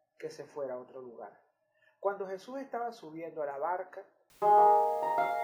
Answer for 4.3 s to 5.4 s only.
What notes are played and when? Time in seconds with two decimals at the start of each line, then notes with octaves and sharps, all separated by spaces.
4.42 G#3
4.58 A#3
5.02 A#5
5.18 F5